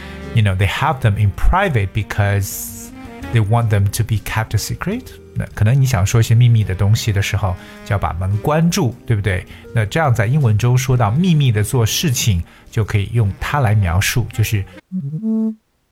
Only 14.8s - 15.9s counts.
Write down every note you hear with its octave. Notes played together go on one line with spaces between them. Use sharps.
F#3
C#3
D#3
A3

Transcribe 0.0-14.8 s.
you know, they have them in private because they want them to be kept a secret. 那可能你想说一些秘密的东西的时候，就要把门关住，对不对？那这样在英文中说到秘密的做事情，就可以用它来描述，就是